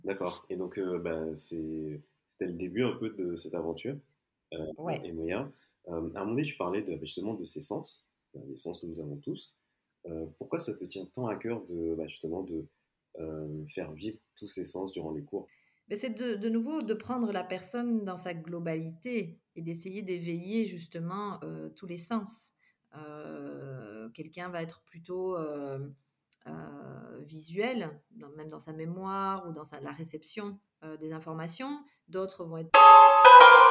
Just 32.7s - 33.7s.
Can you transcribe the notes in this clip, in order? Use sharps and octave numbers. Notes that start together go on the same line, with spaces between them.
G#4 A4 C#5 C6
B4 C5 G#5 B5
A#4 G5 C6 D6